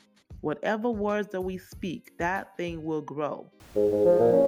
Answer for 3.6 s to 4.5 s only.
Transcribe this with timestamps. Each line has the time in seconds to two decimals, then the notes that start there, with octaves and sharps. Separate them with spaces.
3.76 G#2
3.92 G#2
4.05 F3
4.20 A#2
4.33 C#4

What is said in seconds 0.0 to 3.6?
whatever words that we speak, that thing will grow.